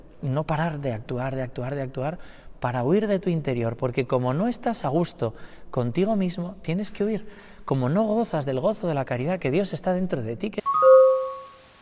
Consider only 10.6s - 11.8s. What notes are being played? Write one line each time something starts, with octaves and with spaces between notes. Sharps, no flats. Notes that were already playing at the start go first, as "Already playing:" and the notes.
C#6
D#6
C5
C#6